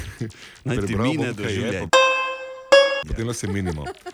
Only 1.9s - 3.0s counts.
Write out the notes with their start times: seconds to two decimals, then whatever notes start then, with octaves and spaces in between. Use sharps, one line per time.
1.93 C5
2.72 C#5